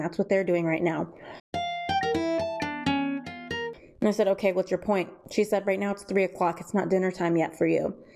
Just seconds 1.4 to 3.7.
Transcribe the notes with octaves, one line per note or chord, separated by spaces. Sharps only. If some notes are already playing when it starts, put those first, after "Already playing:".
F5
G5
A#4
E4
A5
D4
C#4
F4
A#4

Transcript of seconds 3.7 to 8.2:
And I said, Okay, what's your point? She said, Right now it's 3 o'clock. It's not dinner time yet for you